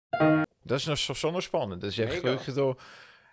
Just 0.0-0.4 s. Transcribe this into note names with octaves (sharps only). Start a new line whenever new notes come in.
F5
D#3 D#5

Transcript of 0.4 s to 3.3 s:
Das ist noch, schon, noch spannend. Das ist einfach wirklich so.